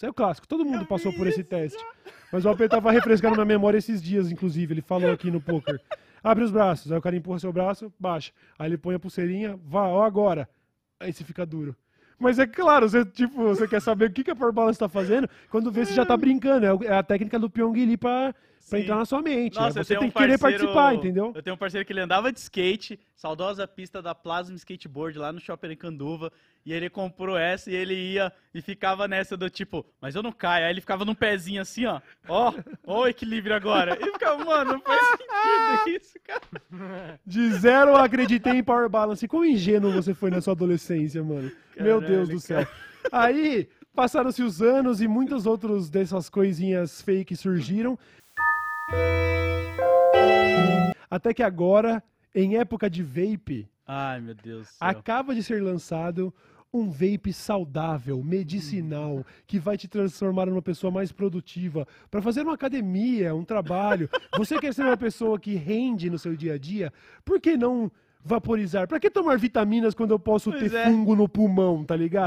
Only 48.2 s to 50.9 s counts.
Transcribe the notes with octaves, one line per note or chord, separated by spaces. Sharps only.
A#5 D#6 A6
F2 E4 B4
C5 F5
G#3 F#4 A4 C#5 E5 G5 F#7
F3 G3 F#5